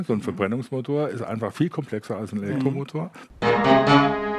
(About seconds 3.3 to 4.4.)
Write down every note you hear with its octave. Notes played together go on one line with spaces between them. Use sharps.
A#2 G#3
A#3
C3
G#3
C#3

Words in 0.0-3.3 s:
So ein Verbrennungsmotor ist einfach viel komplexer als ein Elektromotor, mhm.